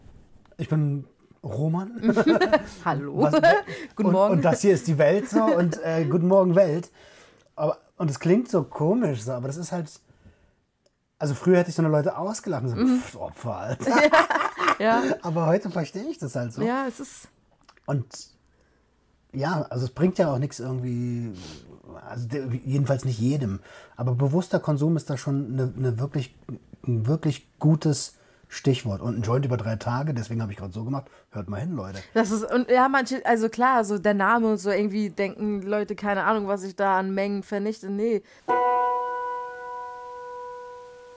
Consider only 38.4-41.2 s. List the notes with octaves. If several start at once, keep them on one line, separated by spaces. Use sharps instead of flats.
B4 F#5 C6